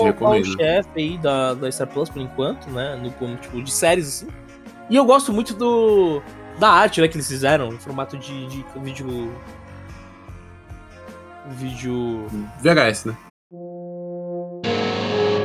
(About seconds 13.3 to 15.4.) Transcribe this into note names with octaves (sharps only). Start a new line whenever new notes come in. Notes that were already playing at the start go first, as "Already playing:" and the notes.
F3
G#2 F#3 A#3
G#4